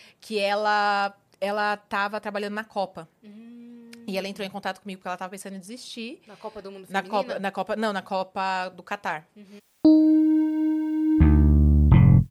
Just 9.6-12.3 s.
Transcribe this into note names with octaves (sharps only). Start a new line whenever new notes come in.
D#4
D2
F1 G#2